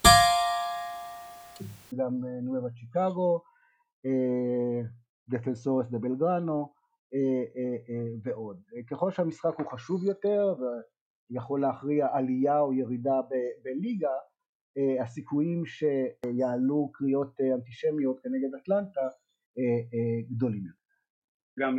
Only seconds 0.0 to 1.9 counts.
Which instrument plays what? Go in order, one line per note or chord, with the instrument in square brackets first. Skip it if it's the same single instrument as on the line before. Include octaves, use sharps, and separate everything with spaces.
[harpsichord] F5 G#5 A#5 C6 D6